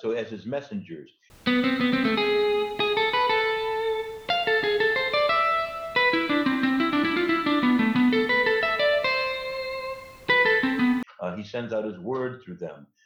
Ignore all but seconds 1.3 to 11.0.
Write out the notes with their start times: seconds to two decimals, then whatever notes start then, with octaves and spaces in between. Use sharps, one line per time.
1.47 B3
1.64 C4
1.81 B3
1.93 C4
2.05 A3
2.17 G#4
2.80 G#4
2.97 A4
3.13 B4
3.29 A4
4.30 F5
4.47 A4
4.64 G#4
4.80 A4
4.96 C5
5.14 D5
5.29 E5
5.96 B4
6.13 E4
6.29 D4
6.46 C4
6.63 C4
6.80 E4
6.93 D4
7.05 E4
7.17 F4
7.29 E4
7.46 D4
7.63 B3
7.79 A3
7.96 B3
8.13 A4
8.29 B4
8.46 A4
8.63 E5
8.79 D5
9.04 C5
10.30 B4
10.46 A4
10.63 C4
10.79 B3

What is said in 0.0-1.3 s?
So as His messengers,